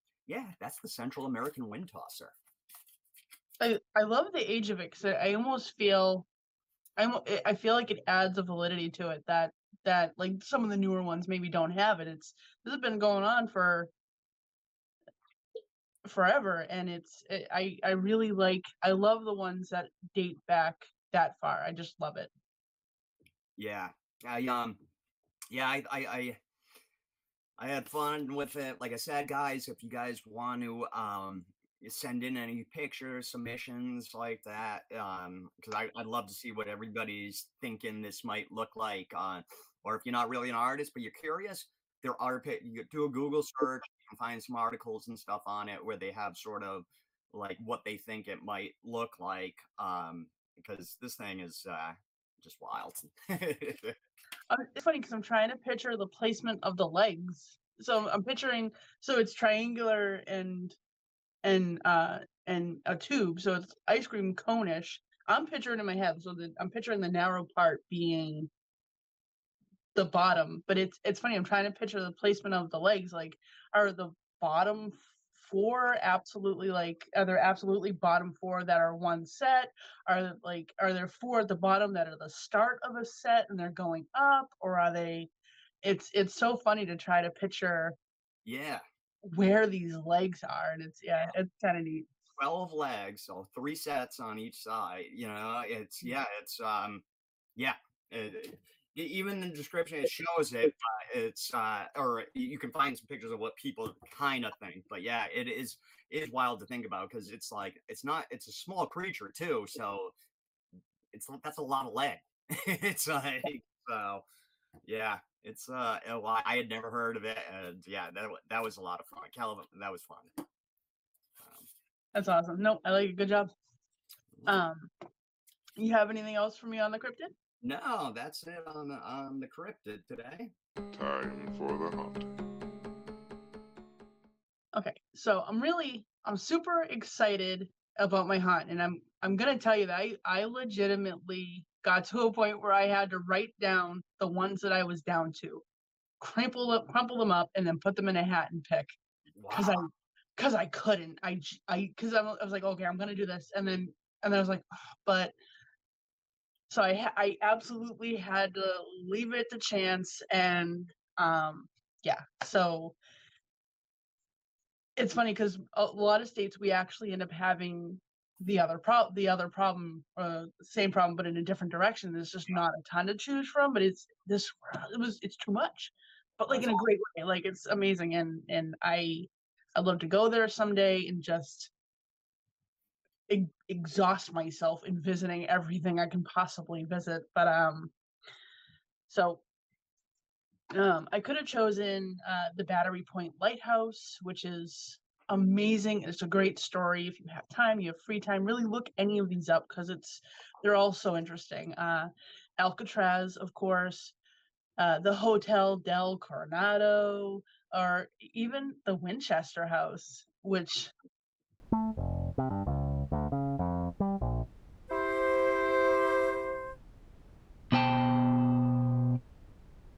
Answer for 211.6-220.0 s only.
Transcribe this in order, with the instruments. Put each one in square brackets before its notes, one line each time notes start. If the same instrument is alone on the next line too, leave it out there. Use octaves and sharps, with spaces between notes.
[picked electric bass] A3
F1
C3
G2
C#2
D2
C#3
F2
G3
A#1
[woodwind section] E4 G4 C5
[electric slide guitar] B2 B3 C5 G5 A5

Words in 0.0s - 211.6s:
yeah, that's the Central American Whintosser. I, I love the age of it because I almost feel I'm I feel like it adds a validity to it that that like some of the newer ones maybe don't have it. It's this has been going on for forever and it's it, I I really like I love the ones that date back that far. I just love it. Yeah. I um yeah, I I I, I had fun with it. Like I said, guys, if you guys want to um send in any pictures, submissions like that, um, because I I'd love to see what everybody's thinking this might look like. Uh, or if you're not really an artist but you're curious, there are you do a Google search, and find some articles and stuff on it where they have sort of like what they think it might look like. Um, because this thing is uh, just wild. Uh, it's funny because I'm trying to picture the placement of the legs. So I'm picturing so it's triangular and and uh and a tube, so it's ice cream conish. I'm picturing in my head, so the, I'm picturing the narrow part being the bottom, but it's it's funny. I'm trying to picture the placement of the legs. Like, are the bottom four absolutely like are there absolutely bottom four that are one set are like are there four at the bottom that are the start of a set and they're going up or are they it's it's so funny to try to picture yeah where these legs are and it's yeah it's kind of neat. 12 legs so three sets on each side you know it's mm. yeah it's um yeah it, even the description it shows it uh, it's uh or you can find some pictures of what people kind of think but yeah it is it is wild to think about because it's like it's not it's a small creature too so it's that's a lot of leg. It's like so yeah it's uh a lot. i had never heard of it and yeah that, that was a lot of fun Calvin, that was fun um, that's awesome no i like it good job um you have anything else for me on the cryptid no, that's it on the on the cryptid today. Time for the hunt. Okay, so I'm really I'm super excited about my hunt, and I'm I'm gonna tell you that I I legitimately got to a point where I had to write down the ones that I was down to, crumple up, crumple them up, and then put them in a hat and pick because wow. I because I couldn't I I because I was like okay I'm gonna do this and then and then I was like oh, but so I I absolutely had to leave it to chance and um yeah so it's funny because a lot of states we actually end up having the other pro the other problem uh same problem but in a different direction there's just not a ton to choose from but it's this it was it's too much but like in a great way like it's amazing and and i i'd love to go there someday and just exhaust myself in visiting everything I can possibly visit. But um, so um, I could have chosen uh, the Battery Point Lighthouse, which is amazing. It's a great story. If you have time, you have free time, really look any of these up because it's they're all so interesting. Uh, Alcatraz, of course, uh, the Hotel del Coronado, or even the Winchester House, which